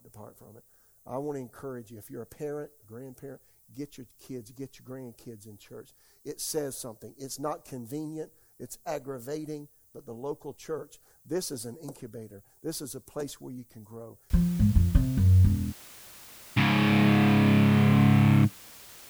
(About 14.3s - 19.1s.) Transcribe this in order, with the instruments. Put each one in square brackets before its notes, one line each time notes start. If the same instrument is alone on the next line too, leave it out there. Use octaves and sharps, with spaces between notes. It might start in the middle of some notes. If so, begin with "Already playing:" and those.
[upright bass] F3
G#2
F2
C3
F#2
E1
[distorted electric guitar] G#2 C#3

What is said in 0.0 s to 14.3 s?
depart from it. I want to encourage you. If you're a parent, grandparent, get your kids, get your grandkids in church. It says something. It's not convenient, it's aggravating, but the local church, this is an incubator. This is a place where you can grow.